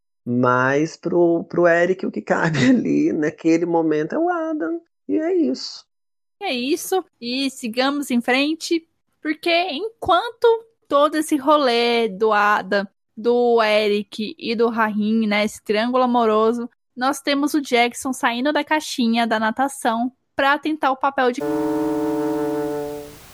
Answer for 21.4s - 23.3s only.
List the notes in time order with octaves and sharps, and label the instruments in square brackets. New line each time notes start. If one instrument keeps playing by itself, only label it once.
[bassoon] D3 [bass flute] D#4